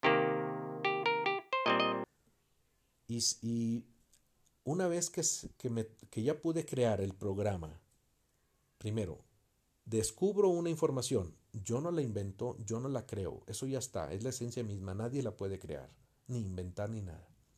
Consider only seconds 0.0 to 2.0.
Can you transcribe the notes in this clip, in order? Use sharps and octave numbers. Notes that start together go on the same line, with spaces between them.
C3 D#3 A#3 G4
G4
A#4
G4
C5
A#2 G3 C4 D#5
D#5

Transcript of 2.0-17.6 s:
Y, una vez que, que ya pude crear el programa, primero, descubro una información, yo no la invento, yo no la creo, eso ya está, es la esencia misma, nadie la puede crear, ni inventar ni nada.